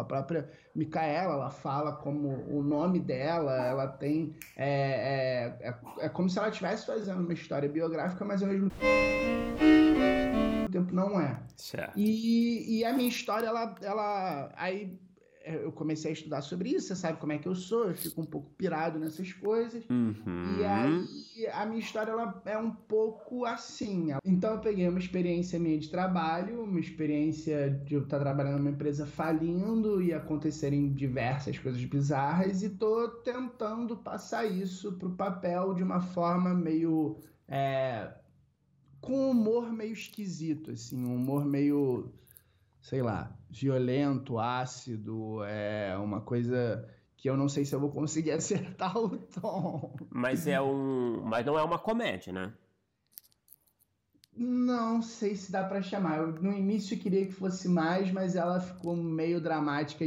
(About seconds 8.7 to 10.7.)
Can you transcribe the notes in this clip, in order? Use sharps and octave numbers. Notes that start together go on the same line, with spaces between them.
G#3 D4 C5
A#3
D#4 F#4 A4
C4 F#4 D5
A3 D4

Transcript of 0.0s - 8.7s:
a própria Micaela. Ela fala como o nome dela, ela tem. É, é, é, é como se ela estivesse fazendo uma história biográfica, mas ao mesmo